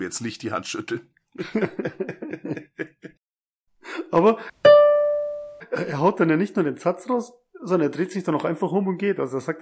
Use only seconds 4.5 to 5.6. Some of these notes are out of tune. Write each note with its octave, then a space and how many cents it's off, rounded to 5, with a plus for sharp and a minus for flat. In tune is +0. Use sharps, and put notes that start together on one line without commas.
D5 +5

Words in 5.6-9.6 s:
er haut dann ja nicht nur den Satz raus, sondern er dreht sich dann auch einfach um und geht. Also er sagt